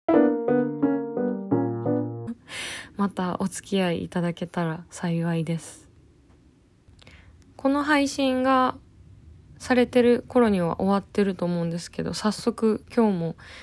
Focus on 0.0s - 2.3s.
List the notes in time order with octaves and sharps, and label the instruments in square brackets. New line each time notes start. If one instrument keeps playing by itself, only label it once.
[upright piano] E4
A#3 B3 D4
D3 B3
A#3 C#4
G3 B3
A#2 C#4
A#2 B3 D4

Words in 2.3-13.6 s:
またお付き合いいただけたら幸いです。この配信がされてる頃には終わってると思うんですけど、早速今日も、